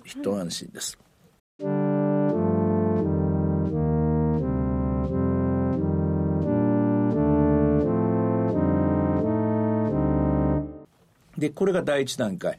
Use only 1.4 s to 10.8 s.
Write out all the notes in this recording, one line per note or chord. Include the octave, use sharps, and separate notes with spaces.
D3 G3 D4
G2 F3 A3
F2 D#3 G3
D#2 D#3 A#3
D2 C3 G3 C4
F2 C3 G3 C4
F2 D#3 G3
A#2 G3 D4
D#2 D3 A3 D4
A2 F3 A3 C4
F2 D3 G3 C4 D#4
A2 A3 D#4
D2 D3 G3 C4 D#4